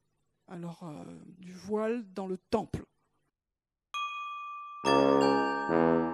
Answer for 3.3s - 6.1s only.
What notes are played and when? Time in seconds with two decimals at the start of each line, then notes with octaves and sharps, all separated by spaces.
3.94 D6 D#7
4.85 C#2 A#5 D6 A6
5.21 G#5 G6 F7
5.69 E2